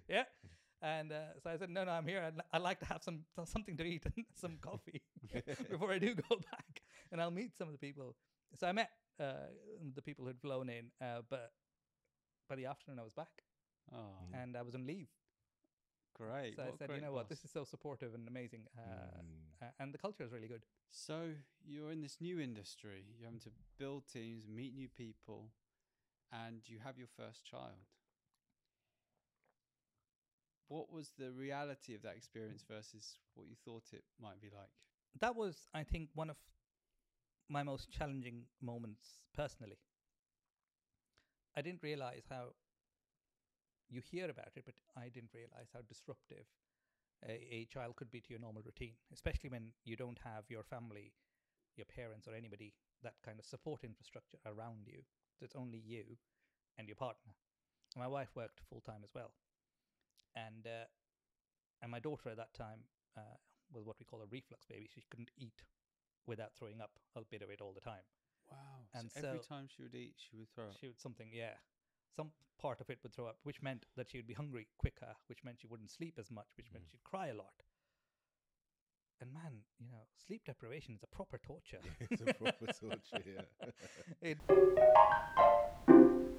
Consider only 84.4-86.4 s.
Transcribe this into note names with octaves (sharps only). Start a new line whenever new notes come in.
F#4 G4 C#5
D#5 F#5
E5 G#5 A#5 C6 C#6
G6
D5 E5 F5 A5 C6
C4 D4 E4 F4 G4 C5